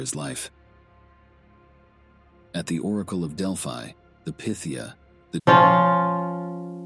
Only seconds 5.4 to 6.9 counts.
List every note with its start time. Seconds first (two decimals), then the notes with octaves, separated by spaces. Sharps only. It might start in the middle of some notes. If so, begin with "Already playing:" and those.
5.47 F3 C#4 F4